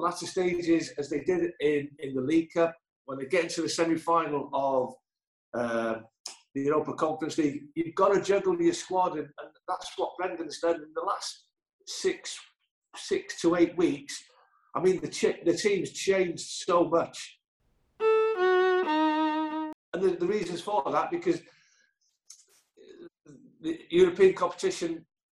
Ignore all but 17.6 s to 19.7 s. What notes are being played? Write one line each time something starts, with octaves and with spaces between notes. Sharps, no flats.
A4
F#4
D#4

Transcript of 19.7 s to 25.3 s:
and the, the reasons for that because the European competition